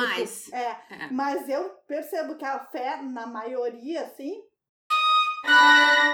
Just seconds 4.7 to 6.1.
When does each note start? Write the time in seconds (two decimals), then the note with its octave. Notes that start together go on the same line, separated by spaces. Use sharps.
4.90 D#6
5.47 D4 B5 F#6 A#6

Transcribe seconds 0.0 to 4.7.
mais. É, É. mas eu percebo que a fé, na maioria, assim,